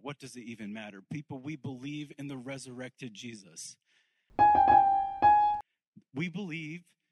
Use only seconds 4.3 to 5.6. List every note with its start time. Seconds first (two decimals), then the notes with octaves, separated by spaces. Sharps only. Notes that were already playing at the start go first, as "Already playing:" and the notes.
4.39 G#5
4.55 G5
4.68 G#5
4.72 G5
5.22 G#5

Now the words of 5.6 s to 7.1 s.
We believe